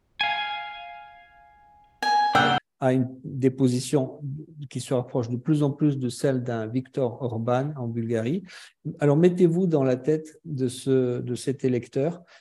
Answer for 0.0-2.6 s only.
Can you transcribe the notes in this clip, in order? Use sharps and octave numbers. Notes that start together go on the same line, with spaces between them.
F5 G#5
G#5
C#3 G3 A#3 D4 F#5 G5 E6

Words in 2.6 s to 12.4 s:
à une, des positions qui se rapprochent de plus en plus de celles d'un Viktor Orban en Bulgarie. Alors mettez-vous dans la tête de, ce, de cet électeur